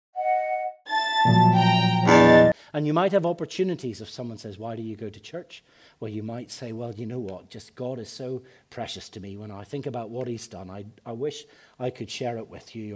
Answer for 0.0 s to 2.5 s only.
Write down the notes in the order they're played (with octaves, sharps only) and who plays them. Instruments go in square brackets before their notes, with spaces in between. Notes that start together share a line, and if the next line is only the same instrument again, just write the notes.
[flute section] D#5 F#5
[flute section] E5 A5 [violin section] A6
[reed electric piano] A#2 F3 F#3
[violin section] G5 A#5
[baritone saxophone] E2 [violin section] D4 A6 [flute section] D#5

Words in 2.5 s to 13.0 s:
And you might have opportunities if someone says, Why do you go to church? Well, you might say, Well, you know what? Just God is so precious to me. When I think about what He's done, I, I wish I could share it with you.